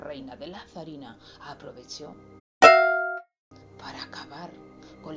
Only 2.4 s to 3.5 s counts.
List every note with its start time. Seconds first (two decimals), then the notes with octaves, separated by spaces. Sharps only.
2.62 F#4 E5 F5